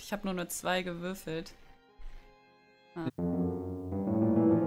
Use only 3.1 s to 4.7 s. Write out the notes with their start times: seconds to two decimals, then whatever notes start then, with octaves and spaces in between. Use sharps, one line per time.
3.18 F2
3.33 F#2
3.92 G2
4.07 A2
4.22 A#2
4.36 E3
4.51 F3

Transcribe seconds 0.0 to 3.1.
Ich habe nur eine 2 gewürfelt. Mit